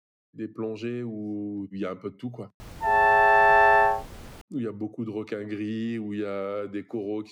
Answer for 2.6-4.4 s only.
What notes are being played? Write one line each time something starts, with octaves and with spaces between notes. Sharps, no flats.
G#4 C#5 E5 G5 A5